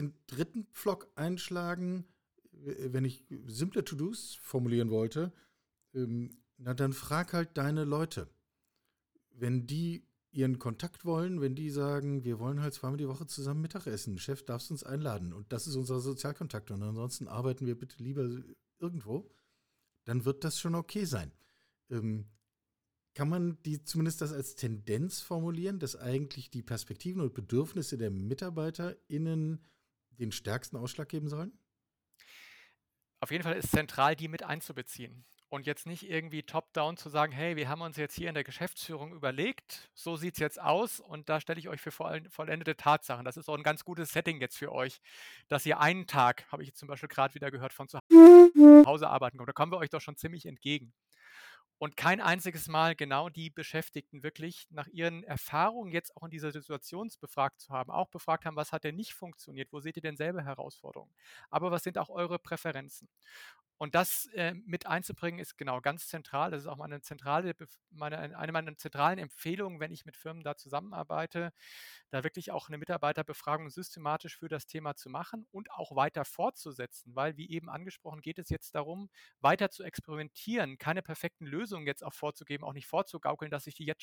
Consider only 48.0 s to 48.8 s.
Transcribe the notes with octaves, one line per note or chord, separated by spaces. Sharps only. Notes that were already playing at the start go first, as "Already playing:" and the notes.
E4
F4
D4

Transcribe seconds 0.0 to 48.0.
den dritten Pflock einschlagen, wenn ich simple To-Dos formulieren wollte. Na, dann frag halt deine Leute. Wenn die ihren Kontakt wollen, wenn die sagen, wir wollen halt zweimal die Woche zusammen Mittag essen, Chef, darfst uns einladen und das ist unser Sozialkontakt und ansonsten arbeiten wir bitte lieber irgendwo, dann wird das schon okay sein. Ähm, kann man die zumindest das als Tendenz formulieren, dass eigentlich die Perspektiven und Bedürfnisse der MitarbeiterInnen den stärksten Ausschlag geben sollen? Auf jeden Fall ist zentral, die mit einzubeziehen. Und jetzt nicht irgendwie top-down zu sagen, hey, wir haben uns jetzt hier in der Geschäftsführung überlegt, so sieht es jetzt aus und da stelle ich euch für vollendete Tatsachen. Das ist auch ein ganz gutes Setting jetzt für euch, dass ihr einen Tag, habe ich zum Beispiel gerade wieder gehört, von zu